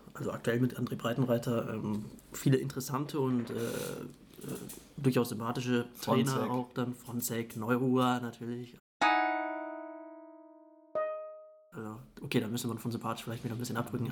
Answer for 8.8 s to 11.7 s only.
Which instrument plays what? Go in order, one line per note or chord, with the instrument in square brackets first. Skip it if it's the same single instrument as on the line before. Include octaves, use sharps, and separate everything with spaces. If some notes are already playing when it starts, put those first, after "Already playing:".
[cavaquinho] D#4 E4 F#5 [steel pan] G#5 D#6
[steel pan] D#5